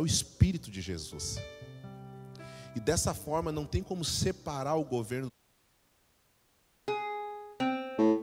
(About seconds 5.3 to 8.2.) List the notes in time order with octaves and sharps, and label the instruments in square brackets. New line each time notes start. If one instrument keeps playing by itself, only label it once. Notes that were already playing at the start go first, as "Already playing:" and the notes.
[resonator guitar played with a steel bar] G#4
C4
[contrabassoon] A2